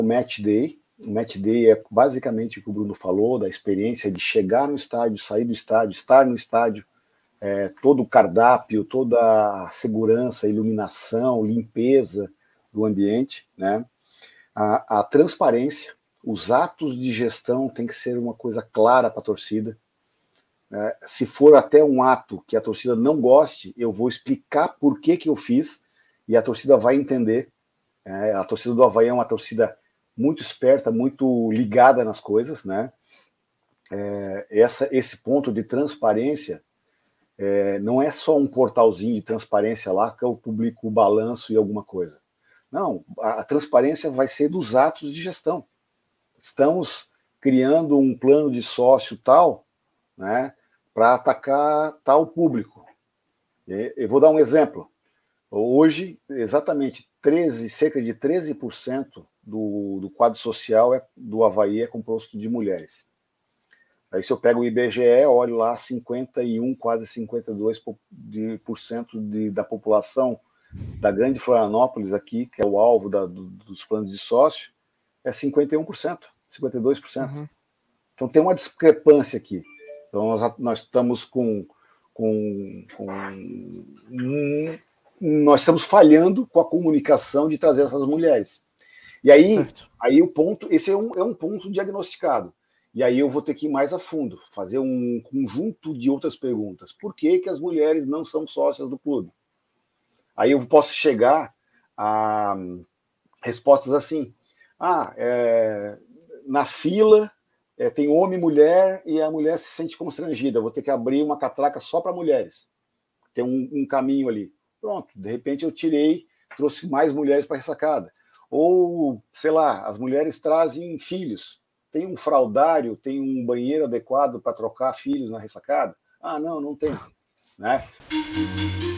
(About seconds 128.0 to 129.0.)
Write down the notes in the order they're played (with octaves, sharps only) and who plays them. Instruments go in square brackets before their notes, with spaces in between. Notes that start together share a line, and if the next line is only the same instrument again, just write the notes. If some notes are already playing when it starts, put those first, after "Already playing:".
[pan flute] D#4
[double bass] F#2 [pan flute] D#4
[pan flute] D#4
F4